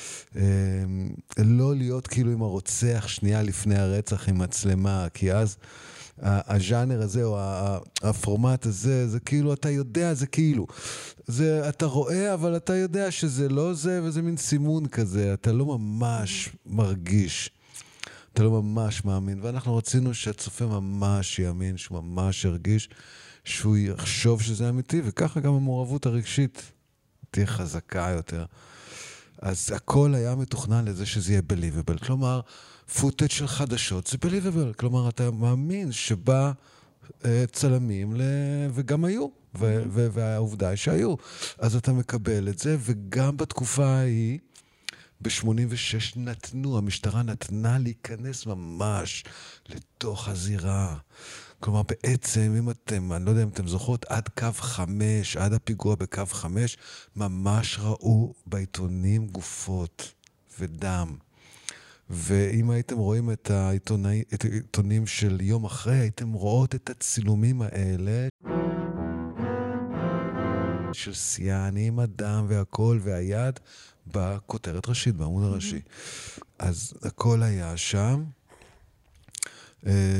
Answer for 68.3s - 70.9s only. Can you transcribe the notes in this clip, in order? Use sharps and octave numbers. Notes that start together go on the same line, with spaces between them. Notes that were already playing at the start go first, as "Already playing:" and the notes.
B1 F2 E3 F#3
E2
G2 A#2 A#3 B3
A1 D#2 E3 F3 G3 C4
A1 F#2 E3 F3 C4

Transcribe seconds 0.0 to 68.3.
Uh, לא להיות כאילו עם הרוצח שנייה לפני הרצח עם מצלמה, כי אז... הז'אנר הזה, או הפורמט הזה, זה כאילו, אתה יודע, זה כאילו. זה, אתה רואה, אבל אתה יודע שזה לא זה, וזה מין סימון כזה, אתה לא ממש מרגיש. אתה לא ממש מאמין, ואנחנו רצינו שהצופה ממש יאמין, שהוא ממש ירגיש, שהוא יחשוב שזה אמיתי, וככה גם המעורבות הרגשית תהיה חזקה יותר. אז הכל היה מתוכנן לזה שזה יהיה believable. כלומר, פוטאג' של חדשות זה believable. כלומר, אתה מאמין שבא אה, צלמים, ל... וגם היו, ו- ו- והעובדה היא שהיו. אז אתה מקבל את זה, וגם בתקופה ההיא, ב-86 נתנו, המשטרה נתנה להיכנס ממש לתוך הזירה. כלומר, בעצם, אם אתם, אני לא יודע אם אתם זוכרות, עד קו חמש, עד הפיגוע בקו חמש, ממש ראו בעיתונים גופות ודם. ואם הייתם רואים את, העיתונאי, את העיתונים של יום אחרי, הייתם רואות את הצילומים האלה